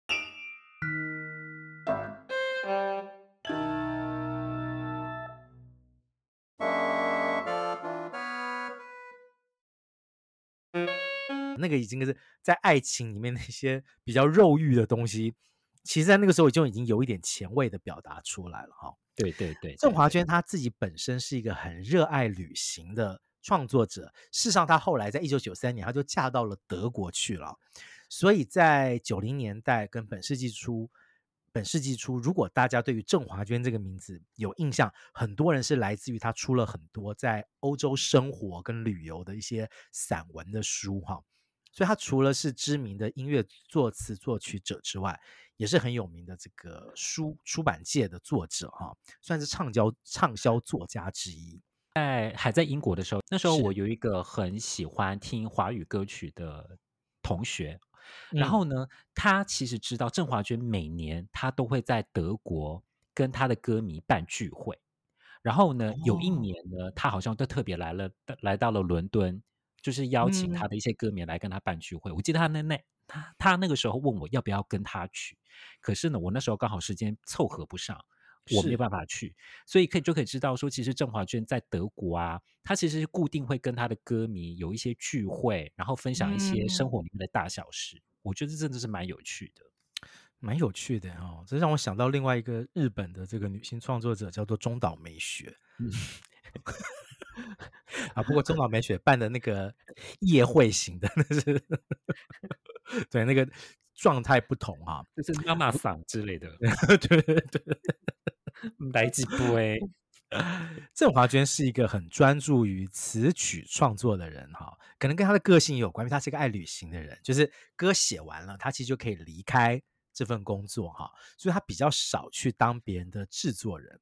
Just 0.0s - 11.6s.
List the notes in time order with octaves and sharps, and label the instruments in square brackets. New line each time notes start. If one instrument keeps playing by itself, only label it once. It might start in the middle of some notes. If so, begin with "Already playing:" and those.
[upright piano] D7 E7 F7
[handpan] D#3 [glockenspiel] F6 F#6 B6
[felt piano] G#1 E5
[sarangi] C5
G3
[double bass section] B1 B2 [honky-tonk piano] D#3 G#6 F#7 [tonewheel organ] E5 A5
[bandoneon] F#2 G#3 A#3 D4 E5 C#6
F3 F4 A4 D5 F5 F6
E3 D4 F4
B3 B4 C#5 F6
B4
[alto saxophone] F3
C#5
C#4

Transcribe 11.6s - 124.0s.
那个已经是在爱情里面那些比较肉欲的东西，其实，在那个时候就已经有一点前卫的表达出来了哈。对对对，郑华娟她自己本身是一个很热爱旅行的创作者。事实上，她后来在一九九三年，她就嫁到了德国去了。所以在九零年代跟本世纪初，本世纪初，如果大家对于郑华娟这个名字有印象，很多人是来自于她出了很多在欧洲生活跟旅游的一些散文的书哈。所以他除了是知名的音乐作词作曲者之外，也是很有名的这个书出版界的作者哈，算是畅销畅销作家之一。在还在英国的时候，那时候我有一个很喜欢听华语歌曲的同学，然后呢，他其实知道郑华娟每年他都会在德国跟他的歌迷办聚会，然后呢，有一年呢，他好像都特别来了，来到了伦敦。就是邀请他的一些歌迷来跟他办聚会。嗯、我记得他那那他他那个时候问我要不要跟他去，可是呢，我那时候刚好时间凑合不上，我没有办法去，所以可以就可以知道说，其实郑华娟在德国啊，她其实是固定会跟她的歌迷有一些聚会，然后分享一些生活里面的大小事。嗯、我觉得真的是蛮有趣的，蛮有趣的哦。这让我想到另外一个日本的这个女性创作者，叫做中岛美雪。嗯啊，不过中岛美雪办的那个夜会型的，那是对那个状态不同啊，就是妈妈嗓之类的，对 对对，来几杯。郑华娟是一个很专注于词曲创作的人哈，可能跟她的个性有关，因为她是一个爱旅行的人，就是歌写完了，她其实就可以离开这份工作哈，所以她比较少去当别人的制作人。